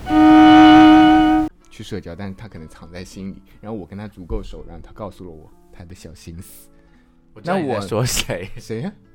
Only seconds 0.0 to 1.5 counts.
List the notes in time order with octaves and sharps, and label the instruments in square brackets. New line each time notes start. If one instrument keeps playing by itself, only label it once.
[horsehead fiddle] D#4 F#5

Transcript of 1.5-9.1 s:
去社交，但是他可能藏在心里。然后我跟他足够熟，然后他告诉了我他的小心思。那我说谁 谁呀、